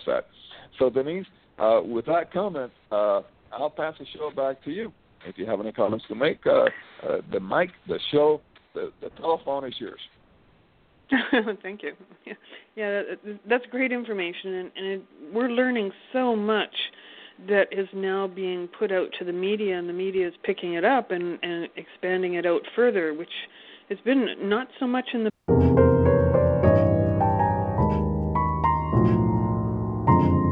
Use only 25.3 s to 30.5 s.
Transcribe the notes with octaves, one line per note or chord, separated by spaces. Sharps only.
F1 E2 C3 G#4 A#4
A#4 C5
B4 C#5
C5 D5
A1 G2 E3 G3 C#5 D#5
G5 A5
G#5 A#5
D#2 D#3 G#3 A5 B5
B5 C#6
A#5 C6
B1 A2 F3
F#1 F2 D3 F3 G#3 A#5 C6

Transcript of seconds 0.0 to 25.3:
that. So, Denise, uh, with that comment, uh, I'll pass the show back to you. If you have any comments to make, uh, uh, the mic, the show, the, the telephone is yours. Thank you. Yeah, yeah that's great information, and, and it, we're learning so much that is now being put out to the media, and the media is picking it up and, and expanding it out further, which has been not so much in the